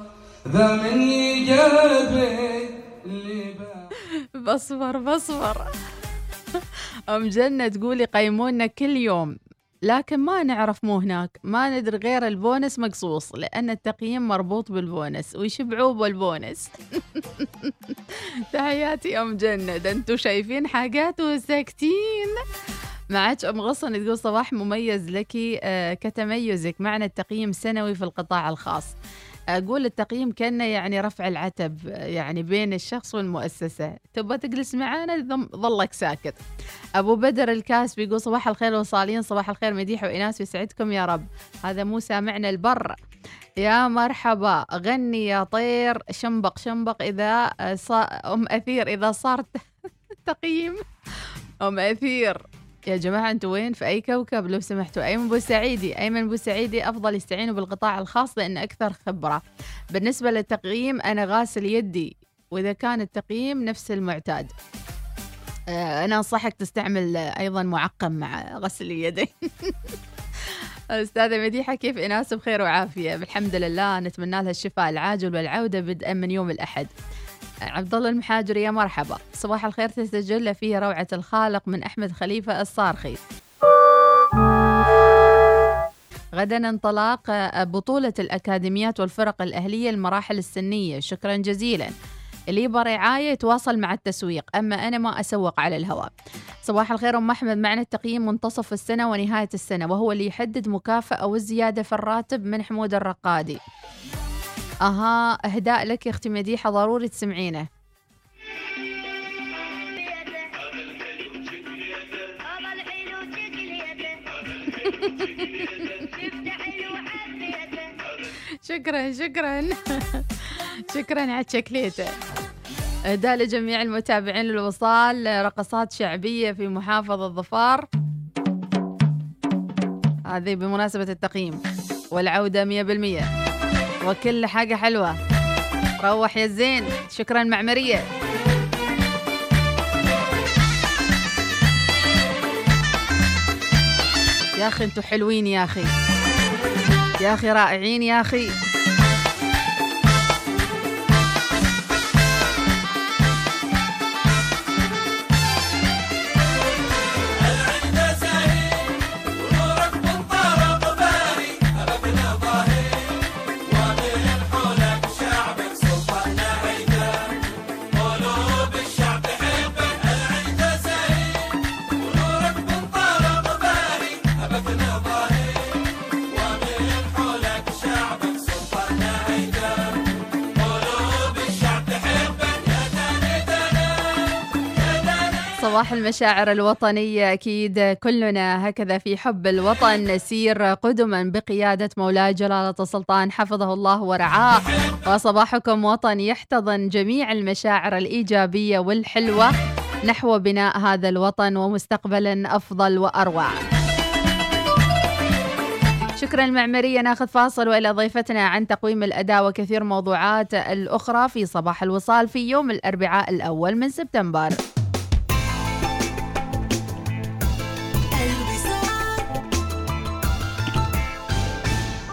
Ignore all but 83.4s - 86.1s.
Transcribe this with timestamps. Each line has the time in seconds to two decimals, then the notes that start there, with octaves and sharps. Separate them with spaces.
83.63 C#4 B4 D5 D6
84.33 C2 G3 A3 G4 G#5 D#6
84.86 A4 E5